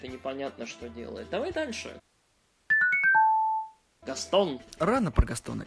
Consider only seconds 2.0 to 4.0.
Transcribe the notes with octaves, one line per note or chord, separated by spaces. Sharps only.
A6
F#6
C#7
G6
A5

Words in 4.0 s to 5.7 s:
Гастон. Рано про Гастона.